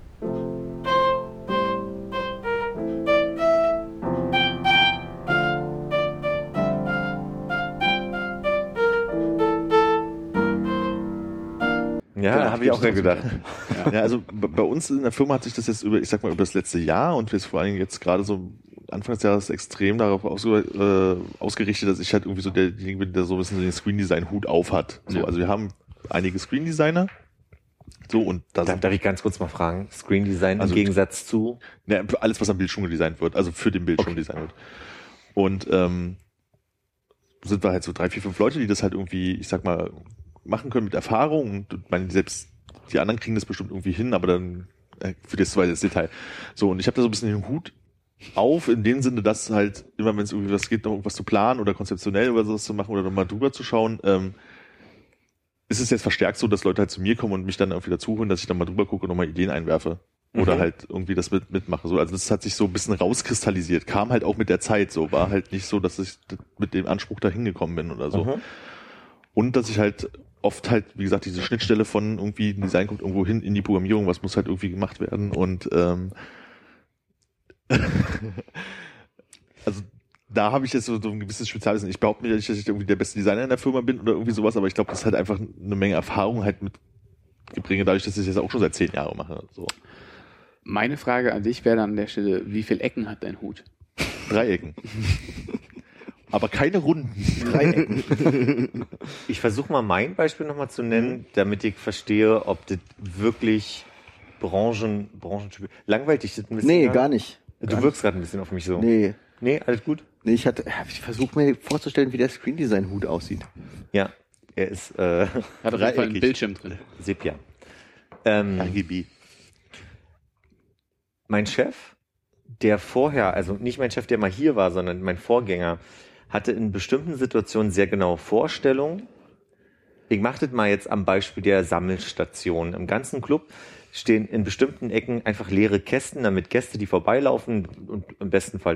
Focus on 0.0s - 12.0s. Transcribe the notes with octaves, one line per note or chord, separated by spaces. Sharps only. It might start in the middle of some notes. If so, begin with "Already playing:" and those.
C3 F3 A3
C5
A2 G3 C4 G4 C5
C5
A#4
E3 A3 C4 E4
D5
E5
E2 C3 F3
G5
G5
D3 F3 A3 D4 F5
D5
D5
F2 D3 G3 C4 E5
F5
F5
G3 C4 F4 G5
F5
D5
A#4
E3 A3 E4 A#4 D5
A4
A4
G2 E3 A#3 A#4
C5
E3 A#3 D4 F5